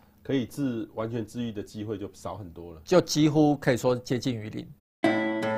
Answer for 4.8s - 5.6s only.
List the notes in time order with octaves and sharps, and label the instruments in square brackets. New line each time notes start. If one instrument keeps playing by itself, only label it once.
[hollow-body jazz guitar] A2 E4
A2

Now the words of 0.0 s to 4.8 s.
可以治完全治愈的机会就少很多了，就几乎可以说接近于零。